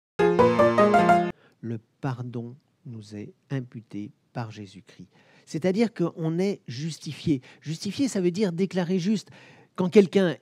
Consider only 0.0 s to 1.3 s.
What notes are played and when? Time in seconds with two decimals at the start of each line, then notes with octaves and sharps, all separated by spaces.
0.19 F3 G#4
0.39 A#2 B4
0.59 A#2 D5
0.78 G#3 D#5
0.94 F5
0.98 F3
1.09 F5